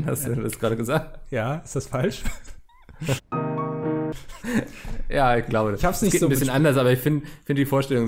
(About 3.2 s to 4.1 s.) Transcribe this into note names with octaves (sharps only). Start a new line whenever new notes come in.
C3 D#3 A#3 D#4 D#6
C#6
C3 D#3 A#3 D#4